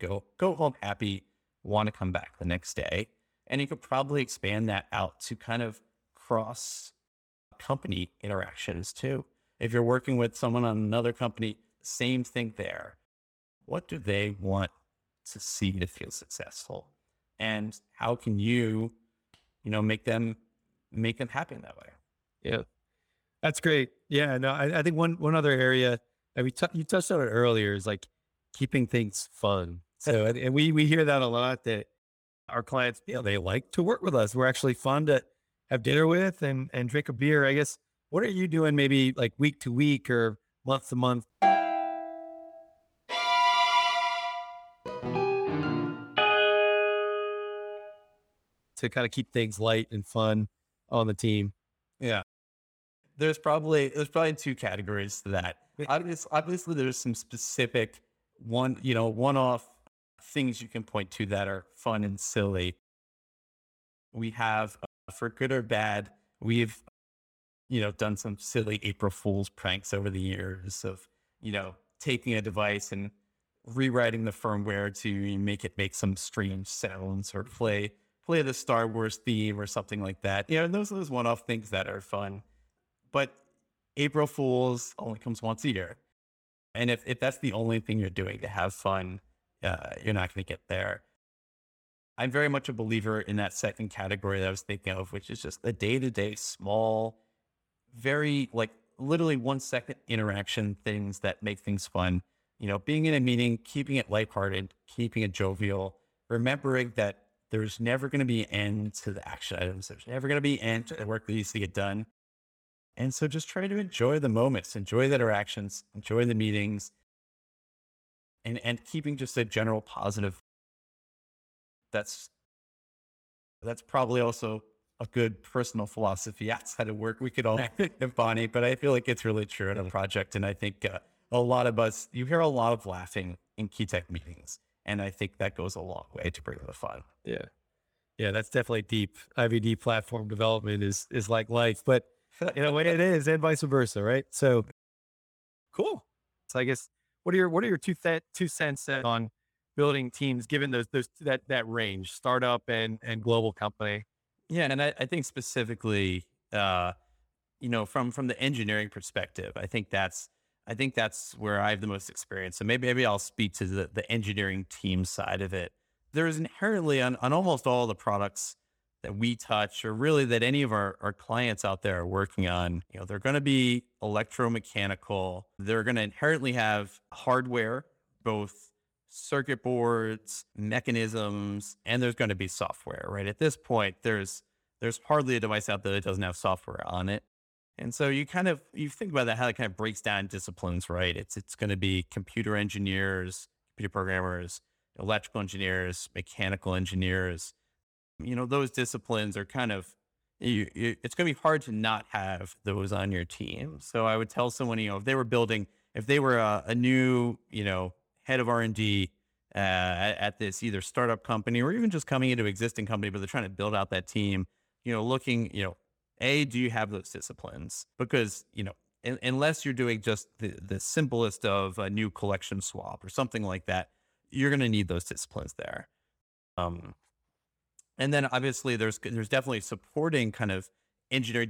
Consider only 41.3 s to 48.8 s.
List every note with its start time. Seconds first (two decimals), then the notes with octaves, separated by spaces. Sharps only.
41.42 E4 F5 G5
43.10 F5 B5 D6
44.86 B4 C5 D#5
45.03 B2 E3 B3
45.15 G4 G#5
45.47 F#2 D3 D#3 D4
45.63 A#2 F6
45.77 E3
46.18 G#4 D#5 F#5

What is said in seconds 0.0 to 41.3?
go go home happy, want to come back the next day. And you could probably expand that out to kind of cross company interactions too. If you're working with someone on another company, same thing there. What do they want to see to feel successful? And how can you, you know, make them make them happy in that way? Yeah. That's great. Yeah. No, I, I think one one other area and we t- you touched on it earlier is like keeping things fun. So and, we we hear that a lot that our clients, you know, they like to work with us. We're actually fun to have dinner with and and drink a beer. I guess what are you doing maybe like week to week or month to month